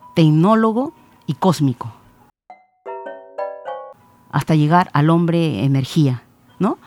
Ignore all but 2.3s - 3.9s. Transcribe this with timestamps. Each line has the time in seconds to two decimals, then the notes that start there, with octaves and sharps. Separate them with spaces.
2.50 F#5
2.86 G4 B4 E5 A#5
3.06 C#4 C#5 E5
3.38 B4 D5 D#5 G5 B5
3.65 C5 C#5 F5 G#5 C#6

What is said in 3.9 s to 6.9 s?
hasta llegar al hombre energía, ¿no?